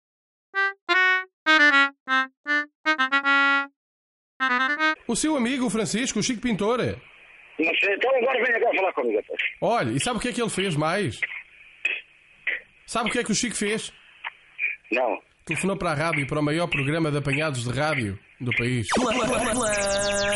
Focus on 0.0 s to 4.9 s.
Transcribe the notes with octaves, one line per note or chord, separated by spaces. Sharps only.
G4
F4
F#4
D#4
D4
C#4
C4
D4
D#4
C4
C#4
C#4
C4
B3
C4
D4
D#4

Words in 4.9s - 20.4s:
O seu amigo, o Francisco, o Chico Pintor. Sei, então agora venha cá falar comigo. rapaz. Olha, e sabe o que é que ele fez mais? Sabe o que é que o Chico fez? Não. Telefonou para a rádio, para o maior programa de apanhados de rádio do país. Planeta